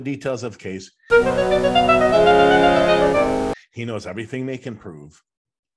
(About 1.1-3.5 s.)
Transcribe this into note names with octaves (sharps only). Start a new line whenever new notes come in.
B2 F#3 B3 A#4
C5
C#5
D5
C#5
F5
E5
D#5
C#3 F3 G#3 C#4 E5
F5
F5
F#5
F5
E5
D#5
D5
C3 D#3 G#3 C4 D5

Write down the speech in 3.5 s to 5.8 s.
He knows everything they can prove,